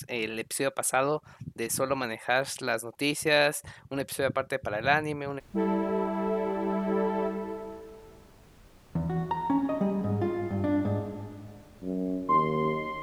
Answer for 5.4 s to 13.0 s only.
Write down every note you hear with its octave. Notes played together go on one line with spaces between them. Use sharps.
G3 E4 A4
E2
F#4
A#5
C#4
D#5
G3
G#2
F4
G2
D4
G#2
F#2
D#2 C6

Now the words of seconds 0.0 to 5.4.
el episodio pasado de solo manejar las noticias, un episodio aparte para el anime, un